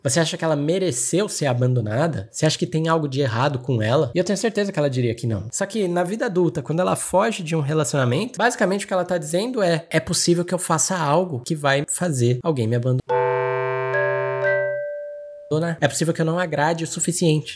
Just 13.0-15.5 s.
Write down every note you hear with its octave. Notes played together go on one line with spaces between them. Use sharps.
C3 B4 A5
D5 G#6
D5 G6 B6